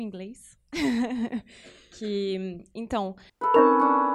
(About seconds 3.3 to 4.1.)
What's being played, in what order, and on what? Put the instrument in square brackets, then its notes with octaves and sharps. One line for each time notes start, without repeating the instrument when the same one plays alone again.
[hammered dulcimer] A4 B4
[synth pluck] C4 D#4 A#4 [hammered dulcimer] C#4 A5
[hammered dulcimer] C#4 D4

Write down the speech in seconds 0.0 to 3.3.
inglês. que, então,